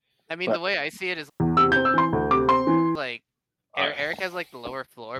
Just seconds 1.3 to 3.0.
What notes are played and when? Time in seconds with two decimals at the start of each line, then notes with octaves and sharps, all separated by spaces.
1.40 E2
1.57 C3 E6
1.72 G6
1.76 C4
1.85 E6
1.94 E3 C6
2.13 D2
2.31 C3 D6
2.48 C4 C6
2.67 E3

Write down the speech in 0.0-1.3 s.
I mean, but- the way I see it is